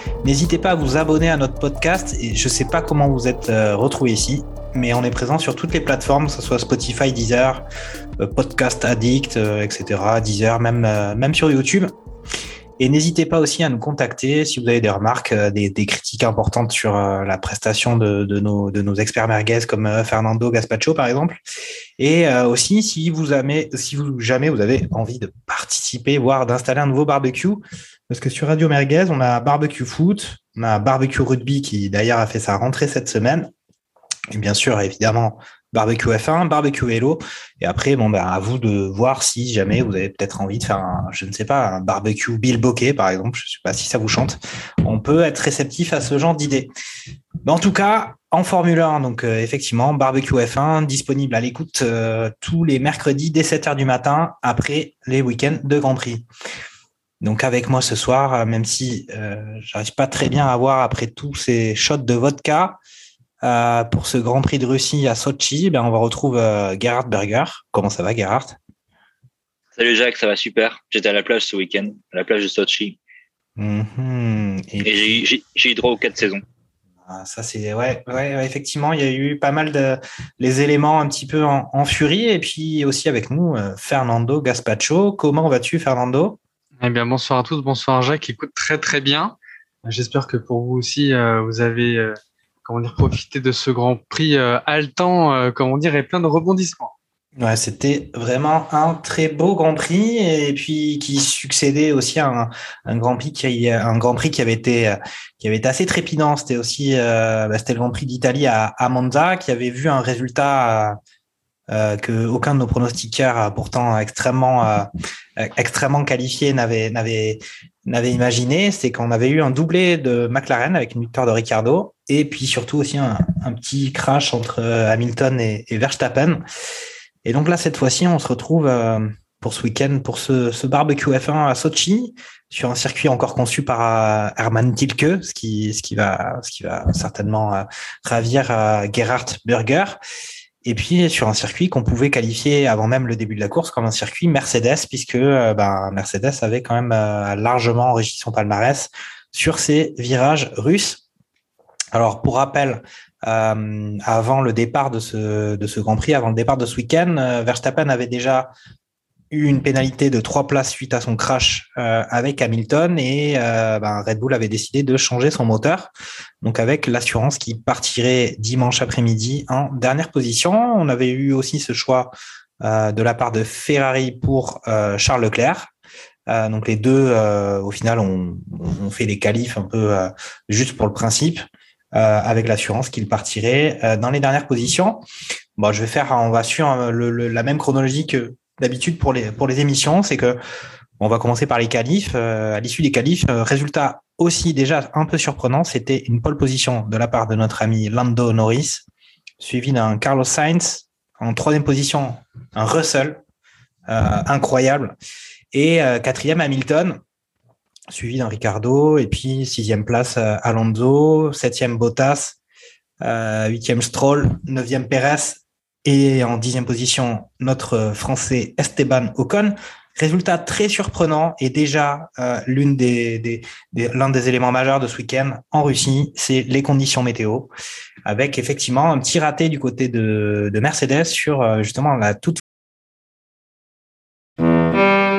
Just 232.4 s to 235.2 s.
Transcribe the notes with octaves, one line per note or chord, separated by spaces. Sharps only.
E2
G3